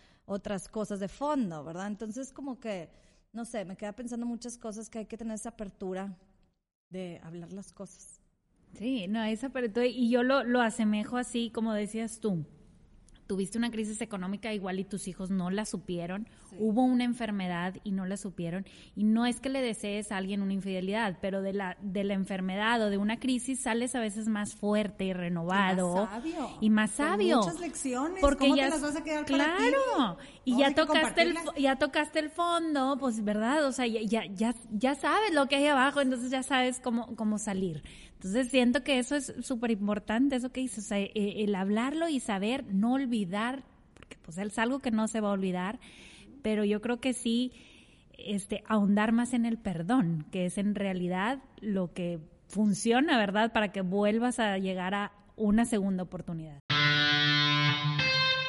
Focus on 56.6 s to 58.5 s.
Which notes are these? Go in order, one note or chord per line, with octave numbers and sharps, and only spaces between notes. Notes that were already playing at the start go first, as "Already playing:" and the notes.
D3
C5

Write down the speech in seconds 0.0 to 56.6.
otras cosas de fondo, ¿verdad? Entonces como que, no sé, me queda pensando muchas cosas que hay que tener esa apertura de hablar las cosas. Sí, no, esa apertura, y yo lo, lo asemejo así, como decías tú, tuviste una crisis económica igual y tus hijos no la supieron, hubo una enfermedad y no la supieron, y no es que le desees a alguien una infidelidad, pero de la, de la enfermedad o de una crisis sales a veces más fuerte y renovado. Y más sabio. Y más sabio. muchas lecciones. Porque ¿Cómo ya, te las vas a quedar claro, y ya tocaste el, ya tocaste el fondo, pues verdad, o sea, ya, ya, ya sabes lo que hay abajo, entonces ya sabes cómo, cómo salir. Entonces siento que eso es súper importante, eso que dices, o sea, eh, el hablarlo y saber no olvidar, porque pues es algo que no se va a olvidar, pero yo creo que sí, este, ahondar más en el perdón, que es en realidad lo que funciona, ¿verdad? Para que vuelvas a llegar a una segunda oportunidad.